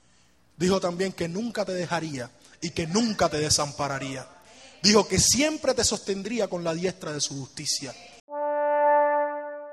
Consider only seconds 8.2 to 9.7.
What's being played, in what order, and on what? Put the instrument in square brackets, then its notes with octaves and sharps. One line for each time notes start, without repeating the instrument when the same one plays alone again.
[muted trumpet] D4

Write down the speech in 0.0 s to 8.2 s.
dijo también que nunca te dejaría y que nunca te desampararía. Dijo que siempre te sostendría con la diestra de su justicia.